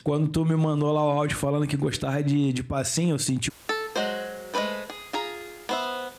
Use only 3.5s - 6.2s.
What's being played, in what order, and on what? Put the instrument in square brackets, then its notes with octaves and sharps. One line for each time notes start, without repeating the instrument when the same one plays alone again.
[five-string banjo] A4
F#3 G#3 F#4 C5
G#3 A3 C#4 B4 C5
G#4
F4 G#4 A#5
B3 C5 E5